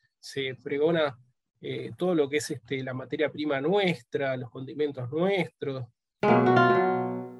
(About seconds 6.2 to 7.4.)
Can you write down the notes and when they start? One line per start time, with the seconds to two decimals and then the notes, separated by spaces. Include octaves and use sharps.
6.23 G#3
6.28 B2 F#3 A#3
6.46 F#4
6.56 F4
6.70 B2
6.75 F#3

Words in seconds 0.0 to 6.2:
se pregona eh, todo lo que es este, la materia prima nuestra, los condimentos nuestros,